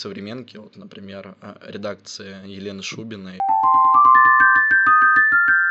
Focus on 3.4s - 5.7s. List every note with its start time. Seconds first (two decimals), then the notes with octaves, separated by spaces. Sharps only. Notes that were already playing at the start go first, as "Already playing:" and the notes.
Already playing: G5
3.49 A5
3.63 C6
3.74 C6
3.85 C6
3.94 D6
4.05 C6
4.15 A6
4.25 A6
4.40 G6
4.56 A6
4.71 G6
4.87 D#6
5.02 G6
5.16 A6
5.32 F6
5.48 G6